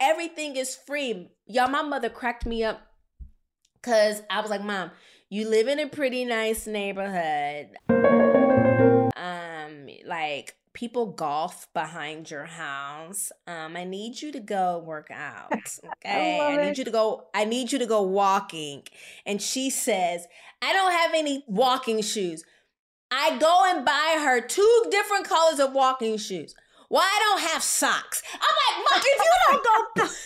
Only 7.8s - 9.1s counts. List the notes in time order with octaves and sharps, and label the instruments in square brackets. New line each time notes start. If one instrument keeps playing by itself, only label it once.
[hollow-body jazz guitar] A#3 [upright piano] C5
[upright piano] C#5
[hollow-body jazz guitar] A#3
[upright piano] C#5
[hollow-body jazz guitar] C4 [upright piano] C#5
[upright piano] C5
[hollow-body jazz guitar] A#2
[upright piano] C5
[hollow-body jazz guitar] C4 [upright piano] A#4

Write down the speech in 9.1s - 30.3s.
Um, like people golf behind your house. Um, I need you to go work out. Okay. I, I need it. you to go, I need you to go walking. And she says, I don't have any walking shoes. I go and buy her two different colors of walking shoes. Well, I don't have socks. I'm like, Mom, if you don't